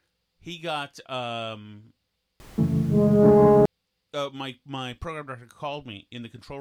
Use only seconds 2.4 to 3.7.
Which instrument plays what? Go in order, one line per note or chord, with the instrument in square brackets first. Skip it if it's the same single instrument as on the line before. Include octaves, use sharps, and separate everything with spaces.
[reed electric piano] F#2 C#3 E3 A3
[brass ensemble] G#3
[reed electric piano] D#2 C#3 F3 A3 D4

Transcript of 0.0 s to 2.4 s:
He got um,